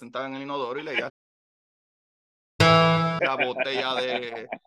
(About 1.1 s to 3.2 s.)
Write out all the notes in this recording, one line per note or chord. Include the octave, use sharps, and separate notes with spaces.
E3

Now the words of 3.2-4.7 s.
la botella de